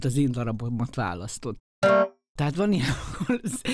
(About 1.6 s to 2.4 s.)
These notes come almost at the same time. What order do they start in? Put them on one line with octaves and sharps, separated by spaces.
G3 A#3 A3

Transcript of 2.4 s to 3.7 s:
Tehát van ilyen, ahol a